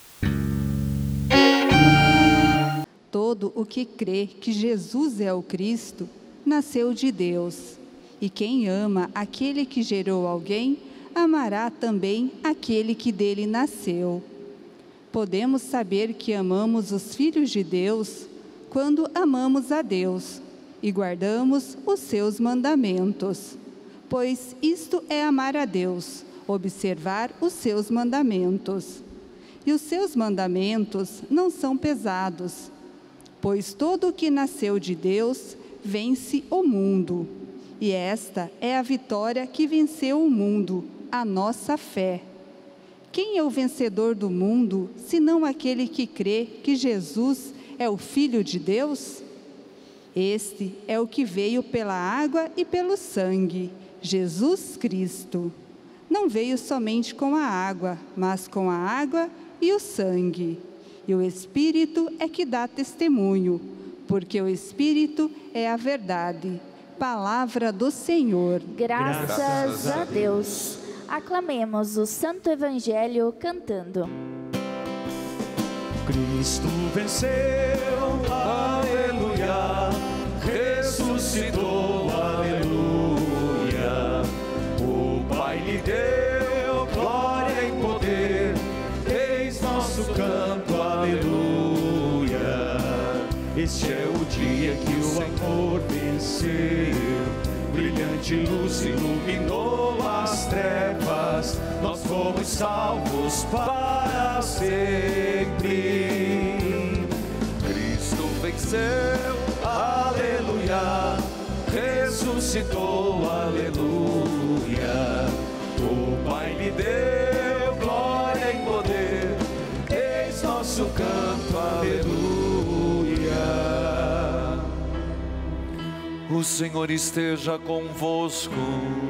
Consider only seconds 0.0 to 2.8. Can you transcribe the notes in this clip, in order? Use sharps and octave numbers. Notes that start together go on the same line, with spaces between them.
C#2 F#2
C#4 F#4 A#4 C5
A#1 F#2 D3 D#4 G5 F6